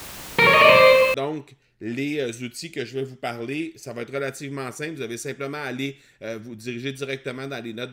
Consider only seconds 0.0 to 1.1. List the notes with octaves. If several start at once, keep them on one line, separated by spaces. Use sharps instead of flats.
A#4
C#5
D#5
D5
C5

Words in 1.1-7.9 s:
Donc, les euh, outils que je vais vous parler, ça va être relativement simple. Vous avez simplement à aller euh, vous diriger directement dans les notes